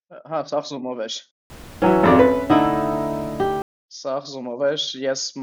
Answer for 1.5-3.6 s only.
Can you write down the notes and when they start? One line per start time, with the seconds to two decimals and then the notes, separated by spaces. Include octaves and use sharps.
1.82 E3 F#3 C#4 E5
2.03 G#1 F2 D5
2.19 B4
2.50 D3 A3 D#4 E4
3.40 G4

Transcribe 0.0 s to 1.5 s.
Հա, սա Zoom-ով էր։